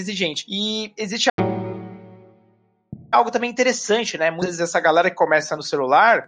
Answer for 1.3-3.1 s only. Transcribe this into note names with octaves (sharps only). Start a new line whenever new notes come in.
A2 F#3 G3